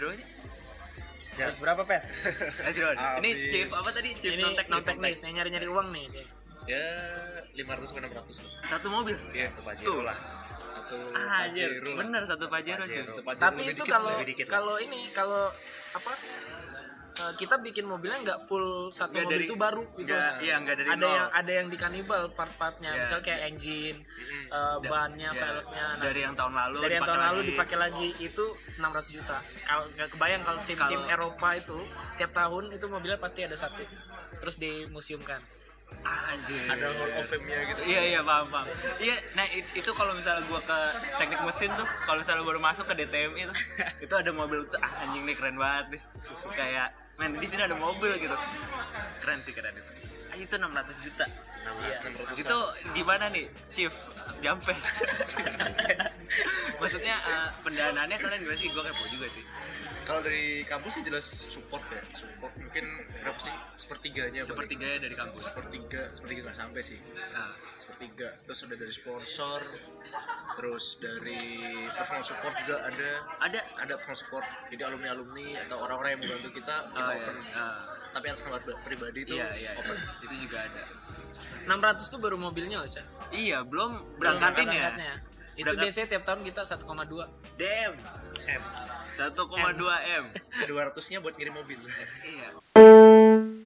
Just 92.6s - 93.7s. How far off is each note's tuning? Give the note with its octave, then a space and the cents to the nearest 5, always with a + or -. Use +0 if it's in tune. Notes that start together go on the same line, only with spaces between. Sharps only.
A3 +0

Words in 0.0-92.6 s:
berapa sih? Ya. Terus berapa pes? Berapa? Ini chief apa tadi? Chief Ini non teknis. non teknis, yang nyari-nyari uang nih. dia. ya 500 ke 600 lah. Satu mobil. Iya. Satu Pajero lah. Satu Ah. Pajero. Bener satu Pajero cuy. Pajero. Satu Pajero Tapi lebih itu kalau kalau ini kalau apa eh, kita bikin mobilnya nggak full satu Nggak mobil dari- itu baru gitu. nggak- iya, nggak dari ada nol. yang ada yang di kanibal part-partnya, Iya. misal kayak engine, eh, Da- bannya, ya, velgnya. Nah, dari yang tahun lalu dari yang tahun lalu dipakai lagi itu 600 juta. Kalau nggak kebayang kalau tim-tim Eropa itu tiap tahun itu mobilnya pasti ada satu, terus dimuseumkan. Anjir. Ada Hall of Fame-nya gitu. Iya iya paham paham. Iya, nah it- itu kalau misalnya gua ke teknik mesin tuh, kalau misalnya baru masuk ke DTM itu, itu ada mobil tuh ah, anjing nih keren banget nih. Kayak men di sini ada mobil gitu. Keren sih keren itu. Itu 600 juta. Iya. Itu di mana nih, Chief? Jampes. Maksudnya eh, pendanaannya kalian gimana sih? Gue kepo juga sih. Kalau dari kampus sih jelas support ya. Support mungkin berapa sih? Sepertiganya. Sepertiganya dari kampus. Sepertiga, sepertiga nggak sampai sih. Nah, Sepertiga. Terus udah dari sponsor. Terus dari personal support juga ada. ada Ada personal support. Jadi alumni alumni atau orang-orang yang membantu kita Oh, iya. open. Ah. Tapi atas nama pribadi itu Iya, iya, open. iya. Itu juga ada. 600 tuh baru mobilnya loh, Cah. Iya, belum berangkatin ya. berangkatnya. Itu Berangkat- biasanya tiap tahun kita 1,2. Damn. M 1,2 M. 200-nya buat ngirim mobil. Iya.